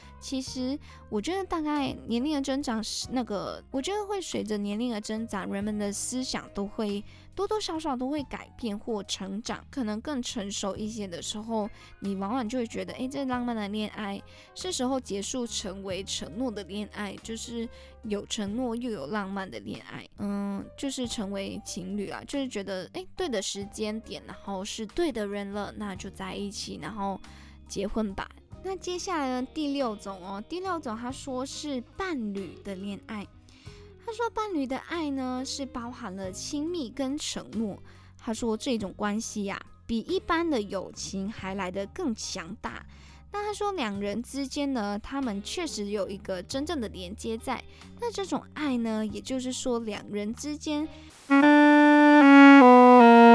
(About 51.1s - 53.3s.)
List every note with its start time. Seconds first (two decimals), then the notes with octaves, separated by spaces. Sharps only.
51.30 C#4
51.42 D4
52.22 C#4
52.61 B3
53.01 A#3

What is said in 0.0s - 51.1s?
其实我觉得大概年龄的增长是那个，我觉得会随着年龄的增长，人们的思想都会多多少少都会改变或成长，可能更成熟一些的时候，你往往就会觉得，哎，这浪漫的恋爱是时候结束，成为承诺的恋爱，就是有承诺又有浪漫的恋爱，嗯，就是成为情侣啊，就是觉得，哎，对的时间点。然后是对的人了，那就在一起，然后结婚吧。那接下来呢，第六种哦，第六种他说是伴侣的恋爱。他说伴侣的爱呢是包含了亲密跟承诺。他说这种关系呀、啊，比一般的友情还来得更强大。那他说两人之间呢，他们确实有一个真正的连接在。那这种爱呢，也就是说两人之间。